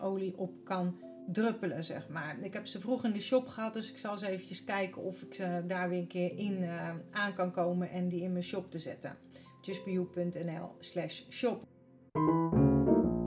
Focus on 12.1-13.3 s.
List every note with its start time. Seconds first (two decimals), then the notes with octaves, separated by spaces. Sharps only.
12.15 D#3 B5 C6
12.27 E3 B5
12.52 D2 C#3
12.86 F#3 A3 A#3 D#4 E4
13.03 A#1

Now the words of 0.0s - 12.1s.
olie op kan druppelen zeg maar. Ik heb ze vroeg in de shop gehad, dus ik zal eens eventjes kijken of ik ze daar weer een keer in uh, aan kan komen en die in mijn shop te zetten. justbeyou.nl slash shop.